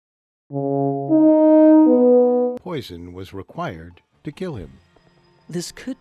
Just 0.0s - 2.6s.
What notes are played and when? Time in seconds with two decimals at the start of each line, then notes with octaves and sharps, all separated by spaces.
0.52 C#3
1.11 D#4
1.87 B3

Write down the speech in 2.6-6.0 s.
poison was required to kill him. This could